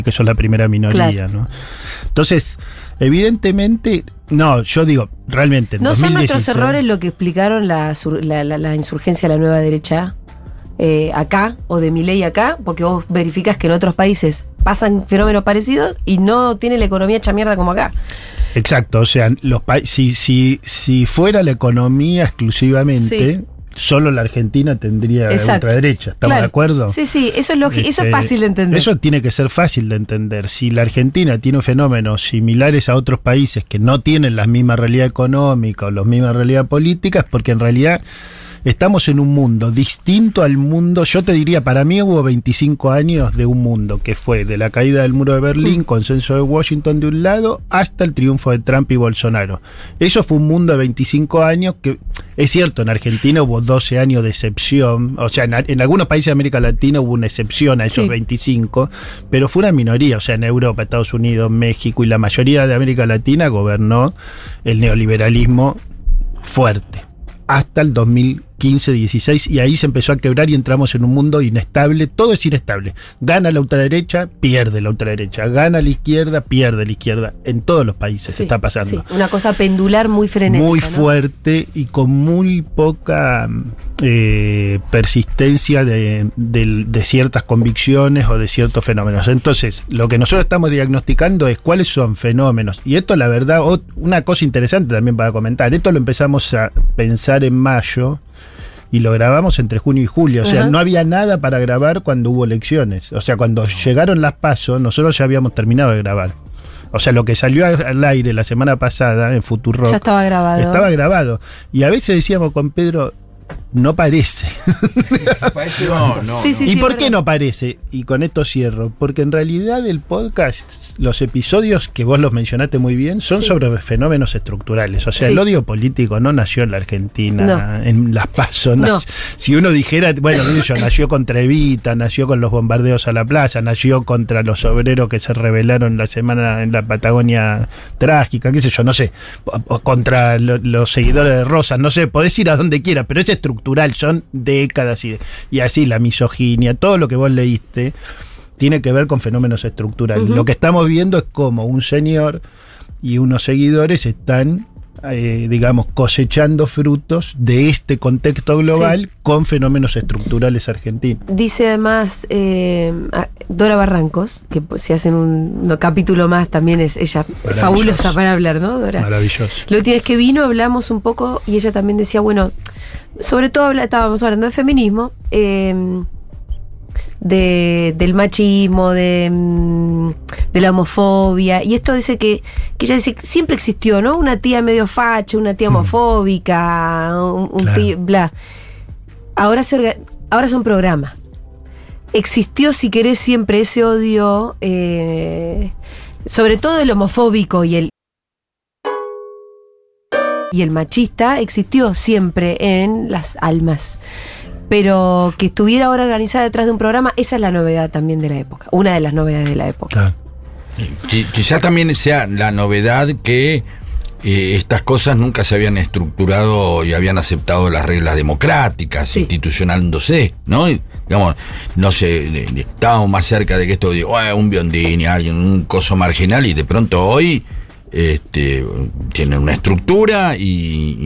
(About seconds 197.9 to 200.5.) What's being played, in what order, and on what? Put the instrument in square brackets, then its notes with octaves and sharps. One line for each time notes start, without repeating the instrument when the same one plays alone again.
[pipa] G#4 B4 C#6
[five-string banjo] B3 D#4 C#5 [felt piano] D5 G6